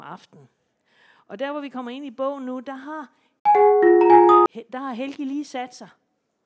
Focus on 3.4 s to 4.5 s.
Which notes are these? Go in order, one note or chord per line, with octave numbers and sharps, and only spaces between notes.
G#5
G#4 F#5
F4
A#5
F4 G#5
D#6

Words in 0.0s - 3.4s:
aftenen. Og der, hvor vi kommer ind i bogen nu, der har,